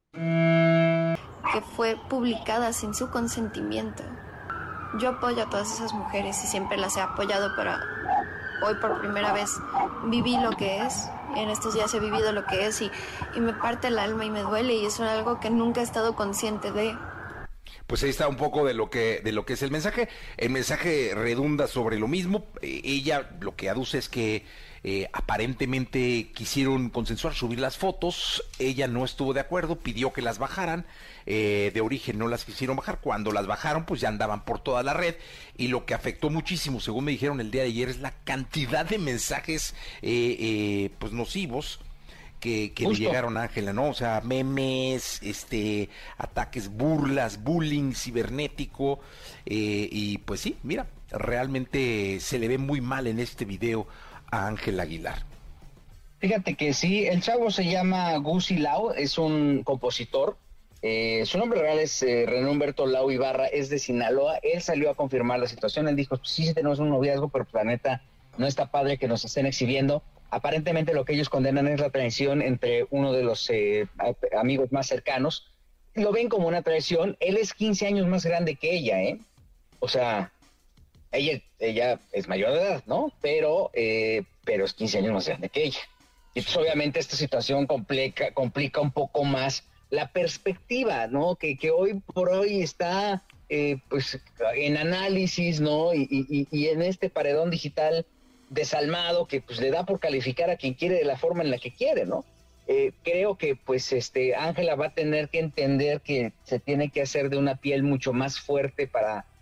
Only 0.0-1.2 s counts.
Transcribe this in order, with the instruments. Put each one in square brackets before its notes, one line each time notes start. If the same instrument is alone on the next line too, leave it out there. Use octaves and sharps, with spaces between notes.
[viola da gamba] E3